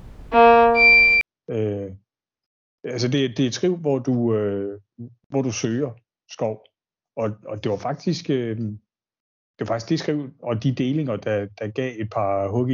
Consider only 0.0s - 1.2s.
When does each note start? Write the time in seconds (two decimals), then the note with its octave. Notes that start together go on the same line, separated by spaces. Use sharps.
0.33 A#3
0.77 D7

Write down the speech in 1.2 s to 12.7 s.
Øh, altså det, det er et skriv, hvor du, øh, hvor du søger skov. Og, og det var faktisk øh, det var faktisk det skriv, og de delinger, der, der gav et par hug i